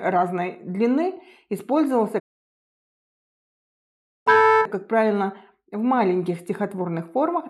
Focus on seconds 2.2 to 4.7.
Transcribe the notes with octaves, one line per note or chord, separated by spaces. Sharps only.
A4 B5 G6 G#6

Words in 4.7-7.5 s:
как правило, в маленьких стихотворных формах,